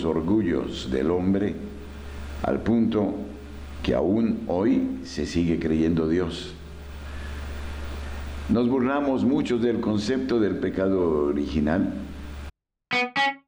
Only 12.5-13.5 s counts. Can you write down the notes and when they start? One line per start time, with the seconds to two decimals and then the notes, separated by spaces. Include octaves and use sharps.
12.93 B3
13.17 C#4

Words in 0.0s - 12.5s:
orgullos del hombre al punto que aún hoy se sigue creyendo Dios. Nos burlamos muchos del concepto del pecado original,